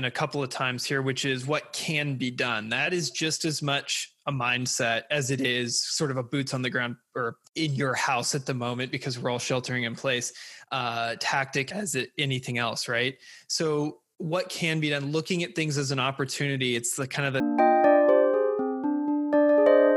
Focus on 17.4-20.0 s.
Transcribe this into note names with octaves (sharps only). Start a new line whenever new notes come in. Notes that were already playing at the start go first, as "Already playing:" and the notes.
Already playing: A#3 D4
F4 D#5 G5
D4 D5
G4 C5
G#4
C4
D4
D4
D4 D5
D5
G#4
C5 D#5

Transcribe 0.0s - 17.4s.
a couple of times here, which is what can be done. That is just as much a mindset as it is sort of a boots on the ground or in your house at the moment because we're all sheltering in place uh, tactic as it, anything else, right? So what can be done looking at things as an opportunity it's the kind of